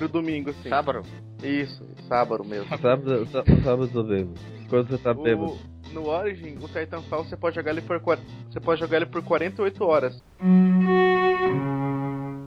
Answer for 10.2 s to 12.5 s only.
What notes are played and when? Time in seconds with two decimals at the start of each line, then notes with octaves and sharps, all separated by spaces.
10.39 F#3
10.82 F#4
11.49 C#3